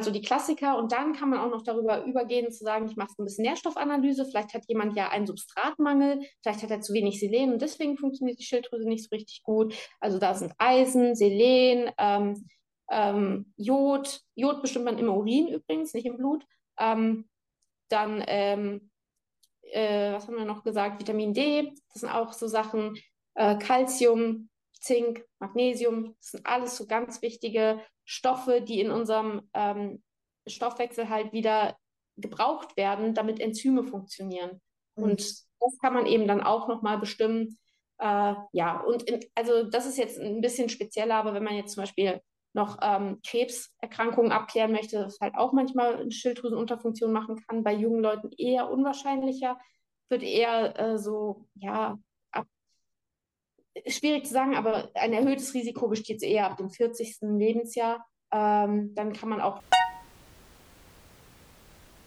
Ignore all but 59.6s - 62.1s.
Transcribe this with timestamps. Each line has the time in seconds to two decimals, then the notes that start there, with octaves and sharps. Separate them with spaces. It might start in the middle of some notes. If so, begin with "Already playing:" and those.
59.72 F#5 A#5